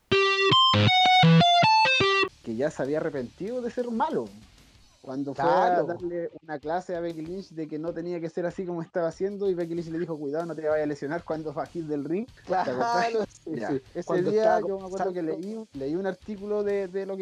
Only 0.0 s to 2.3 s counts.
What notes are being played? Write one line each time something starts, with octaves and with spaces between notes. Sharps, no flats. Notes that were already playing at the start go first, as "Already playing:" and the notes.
G4
C6
G#2
F#5
F#5
E3
F5
A5
C5
G4